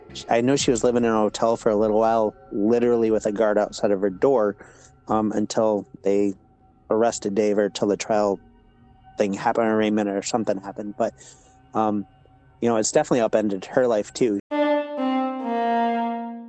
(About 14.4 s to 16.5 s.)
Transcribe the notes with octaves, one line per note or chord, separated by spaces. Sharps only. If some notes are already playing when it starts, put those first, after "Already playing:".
D4
C4
A#3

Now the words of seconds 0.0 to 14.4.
I know she was living in a hotel for a little while, literally with a guard outside of her door, um, until they arrested Dave or till the trial thing happened, or arraignment or something happened. But um, you know, it's definitely upended her life too.